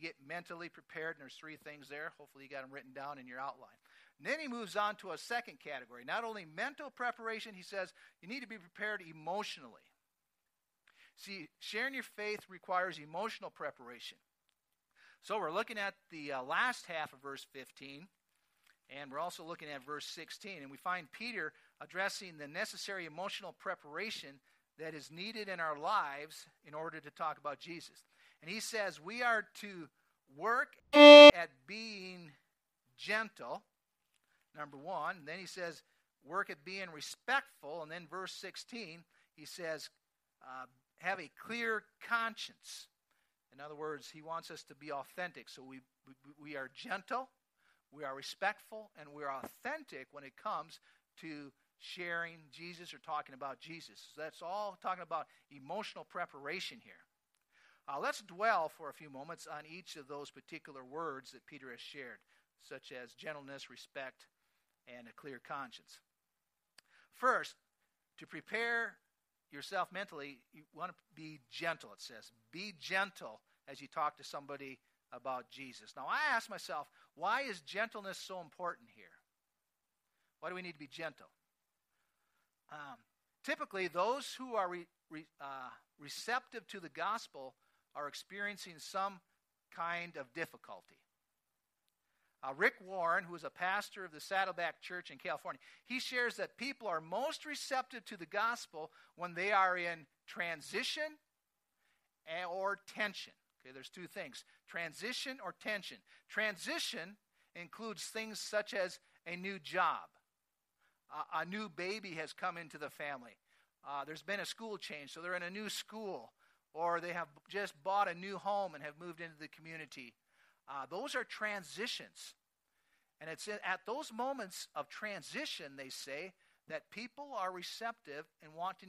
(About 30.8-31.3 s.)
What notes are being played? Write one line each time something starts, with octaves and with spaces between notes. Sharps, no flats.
D4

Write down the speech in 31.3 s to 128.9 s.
at being gentle, number one. And then he says work at being respectful. And then verse 16, he says uh, have a clear conscience. In other words, he wants us to be authentic. So we, we, we are gentle, we are respectful, and we are authentic when it comes to sharing Jesus or talking about Jesus. So that's all talking about emotional preparation here. Uh, let's dwell for a few moments on each of those particular words that Peter has shared, such as gentleness, respect, and a clear conscience. First, to prepare yourself mentally, you want to be gentle, it says. Be gentle as you talk to somebody about Jesus. Now, I ask myself, why is gentleness so important here? Why do we need to be gentle? Um, typically, those who are re, re, uh, receptive to the gospel are experiencing some kind of difficulty. Uh, Rick Warren, who is a pastor of the Saddleback Church in California, he shares that people are most receptive to the gospel when they are in transition or tension. Okay, there's two things transition or tension. Transition includes things such as a new job, a new baby has come into the family. Uh, there's been a school change, so they're in a new school, or they have just bought a new home and have moved into the community. Uh, those are transitions. And it's at those moments of transition, they say, that people are receptive and wanting